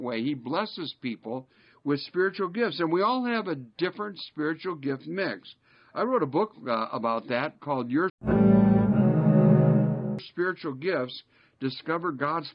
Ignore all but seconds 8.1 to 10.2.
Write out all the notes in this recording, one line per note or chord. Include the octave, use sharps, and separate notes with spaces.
A1 F#2 G3 A3
C3 D#3 E3 F#3 G#3 A3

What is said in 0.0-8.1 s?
way. He blesses people with spiritual gifts, and we all have a different spiritual gift mix. I wrote a book uh, about that called Your